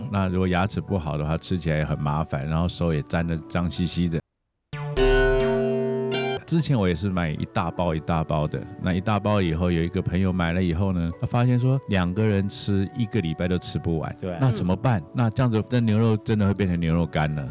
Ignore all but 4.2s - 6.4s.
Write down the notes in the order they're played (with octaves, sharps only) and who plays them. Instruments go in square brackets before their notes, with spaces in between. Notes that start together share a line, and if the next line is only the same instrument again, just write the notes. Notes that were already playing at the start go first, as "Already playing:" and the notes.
[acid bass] D3
[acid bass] D1 [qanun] C3 F#5
[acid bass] A#3
[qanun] F5 G5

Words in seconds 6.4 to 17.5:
之前我也是买一大包一大包的，那一大包以后，有一个朋友买了以后呢，他发现说两个人吃一个礼拜都吃不完。对，那怎么办？那这样子，这牛肉真的会变成牛肉干了。